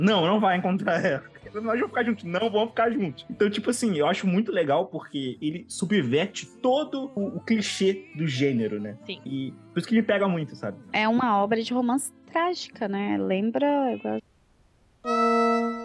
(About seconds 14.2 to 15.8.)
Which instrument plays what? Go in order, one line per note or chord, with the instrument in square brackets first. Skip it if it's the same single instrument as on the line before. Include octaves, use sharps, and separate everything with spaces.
[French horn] A#3 [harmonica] E5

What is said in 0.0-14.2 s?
Não, não vai encontrar ela. Nós vamos ficar juntos. Não, vamos ficar juntos. Então, tipo assim, eu acho muito legal porque ele subverte todo o, o clichê do gênero, né? Sim. E por isso que me pega muito, sabe? É uma obra de romance trágica, né? Lembra, eu